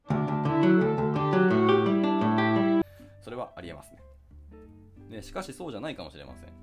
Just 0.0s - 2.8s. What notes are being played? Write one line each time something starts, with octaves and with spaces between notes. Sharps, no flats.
D2 D4
D2
D3 E4
F#3
D2 A4
D2
D3 G4
F#3
A2 F#4
G4
G3 E4
D4
A2
G4
G3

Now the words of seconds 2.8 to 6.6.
それはありえますね。でしかしそうじゃないかもしれません。